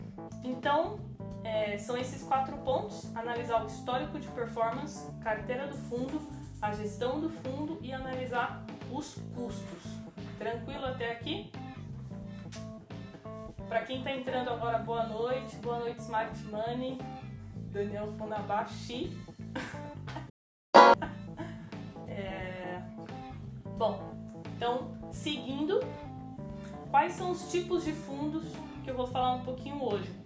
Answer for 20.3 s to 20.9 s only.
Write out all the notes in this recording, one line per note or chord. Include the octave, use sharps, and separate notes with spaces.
F#3 A#3 C#4 G#4 B4